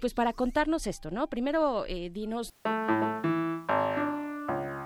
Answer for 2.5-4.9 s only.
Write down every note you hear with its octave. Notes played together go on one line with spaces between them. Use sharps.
A3
A2
A3
E3
G#1
D4
C#2